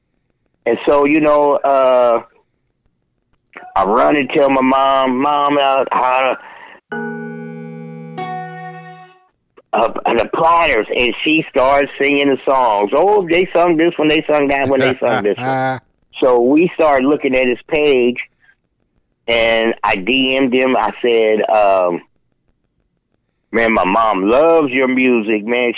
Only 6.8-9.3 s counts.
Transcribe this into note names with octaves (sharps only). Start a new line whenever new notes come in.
E3 A#3 G#4 F#6
F#4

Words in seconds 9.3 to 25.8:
uh, the platters, and she starts singing the songs. Oh, they sung this one, they sung that one, they sung this one. So we started looking at his page, and I DM'd him. I said, um, "Man, my mom loves your music, man.